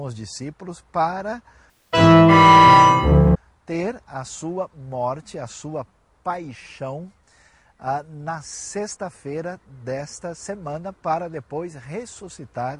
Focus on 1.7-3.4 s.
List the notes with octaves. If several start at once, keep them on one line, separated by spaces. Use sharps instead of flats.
G#2 E3 E4 B4 E5
D#3 G3 B5
C3
D2 F3